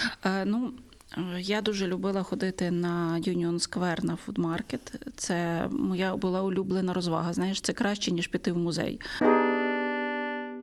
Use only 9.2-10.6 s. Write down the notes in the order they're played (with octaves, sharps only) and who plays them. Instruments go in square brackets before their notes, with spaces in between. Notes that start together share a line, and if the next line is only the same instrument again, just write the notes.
[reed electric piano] B3 G4 [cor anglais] D4 [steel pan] D#4 G#4